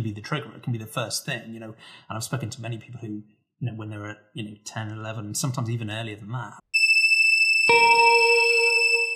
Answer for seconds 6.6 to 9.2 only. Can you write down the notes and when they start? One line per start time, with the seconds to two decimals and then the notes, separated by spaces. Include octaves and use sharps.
6.74 E7
7.69 A#4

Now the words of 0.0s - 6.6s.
be the trigger. It can be the first thing, you know. And I've spoken to many people who, you know, when they were at you know 10, 11, sometimes even earlier than that,